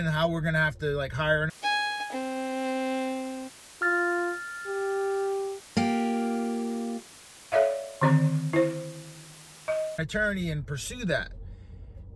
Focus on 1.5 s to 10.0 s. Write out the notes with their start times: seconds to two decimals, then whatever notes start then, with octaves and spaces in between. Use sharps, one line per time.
1.63 G#5
2.12 C4
3.82 F4 F6 A6
4.67 G4
5.77 A#3 F4 G4
7.52 A4 C#5 D5 E5 F5
8.01 D3 D#3 C4 D5 A#5
8.53 E4 C5
9.68 D#5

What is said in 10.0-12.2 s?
attorney and pursue that.